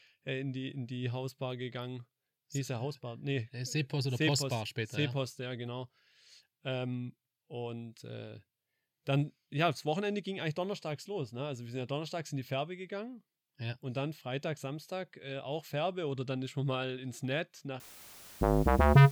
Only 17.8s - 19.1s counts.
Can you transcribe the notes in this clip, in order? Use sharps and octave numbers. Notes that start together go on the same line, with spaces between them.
G#1
C2
D2
C#3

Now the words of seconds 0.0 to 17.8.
äh, in, die, in die Hausbar gegangen. Hieß ja Hausbar, nee. Äh, Seepost oder Seepost, Postbar später. Seepost, ja, ja genau. Ähm, und äh, dann, ja, das Wochenende ging eigentlich donnerstags los. Ne? Also wir sind ja donnerstags in die Färbe gegangen. Ja. Und dann Freitag, Samstag äh, auch Färbe oder dann ist man mal ins Net nach